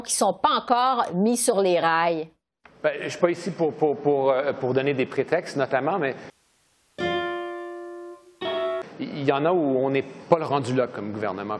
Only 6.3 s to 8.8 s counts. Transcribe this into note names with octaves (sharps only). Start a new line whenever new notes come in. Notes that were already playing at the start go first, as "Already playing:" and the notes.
F4 D5
F#4 E5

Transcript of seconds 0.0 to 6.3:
qui ne sont pas encore mis sur les rails? Ben, je ne suis pas ici pour, pour, euh, pour, donner des prétextes, notamment, mais